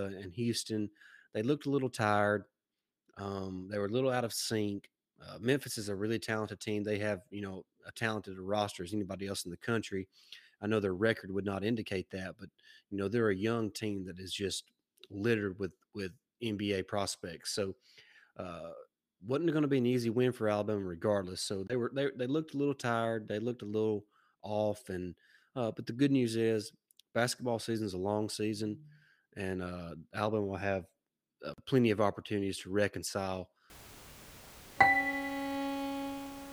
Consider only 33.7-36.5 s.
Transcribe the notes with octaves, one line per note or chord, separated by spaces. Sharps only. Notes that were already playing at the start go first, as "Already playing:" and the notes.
C#4 G5 B6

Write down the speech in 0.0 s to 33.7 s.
and Houston. They looked a little tired. Um, they were a little out of sync. Uh, Memphis is a really talented team. They have, you know, a talented roster as anybody else in the country. I know their record would not indicate that, but you know they're a young team that is just littered with with NBA prospects. So uh, wasn't going to be an easy win for Alabama, regardless. So they were they they looked a little tired. They looked a little off, and uh, but the good news is basketball season is a long season, and uh, Alabama will have uh, plenty of opportunities to reconcile